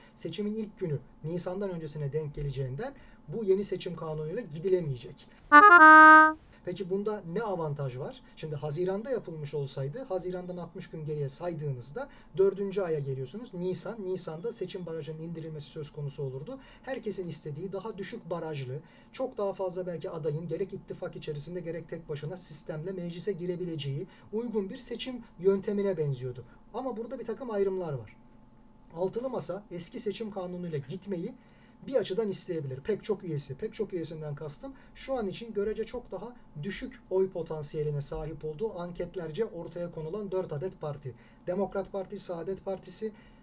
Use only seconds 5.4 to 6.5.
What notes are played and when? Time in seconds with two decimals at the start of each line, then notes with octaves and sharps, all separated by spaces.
5.53 D4
5.61 G#4
5.70 F4
5.79 D#4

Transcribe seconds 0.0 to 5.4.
seçimin ilk günü Nisan'dan öncesine denk geleceğinden bu yeni seçim kanunuyla gidilemeyecek.